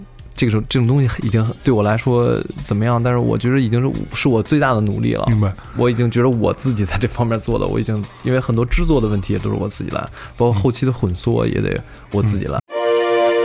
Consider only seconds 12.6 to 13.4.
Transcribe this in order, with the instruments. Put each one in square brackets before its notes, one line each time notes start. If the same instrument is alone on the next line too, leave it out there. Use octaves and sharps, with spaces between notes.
[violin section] F4 A#4 D5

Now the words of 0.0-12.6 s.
这个时候这种东西已经对我来说怎么样，但是我觉得已经是是我最大的努力了。明白，我已经觉得我自己在这方面做的，我已经因为很多制作的问题也都是我自己来，包括后期的混缩也得我自己来。